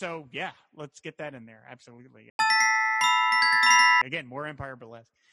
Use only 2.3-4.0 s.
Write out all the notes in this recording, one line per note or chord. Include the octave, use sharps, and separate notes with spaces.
A5 E6 A6
B6
C7
B5 E6 C7
B6
G#6
A6
B5 E6 B6 C7
B6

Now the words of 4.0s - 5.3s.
Again, more Empire Burlesque.